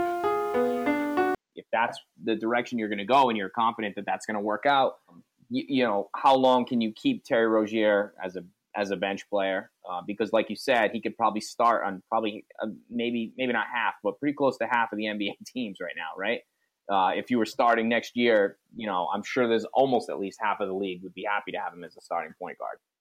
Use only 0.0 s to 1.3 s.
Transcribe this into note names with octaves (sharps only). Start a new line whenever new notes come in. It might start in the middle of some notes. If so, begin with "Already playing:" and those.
Already playing: F4
G#4
B3
D4
F#4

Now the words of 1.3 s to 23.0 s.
if that's the direction you're going to go and you're confident that that's going to work out, you, you, know, how long can you keep Terry Rozier as a as a bench player? Uh, because, like you said, he could probably start on probably uh, maybe maybe not half, but pretty close to half of the NBA teams right now, right? Uh, if you were starting next year, you know, I'm sure there's almost at least half of the league would be happy to have him as a starting point guard.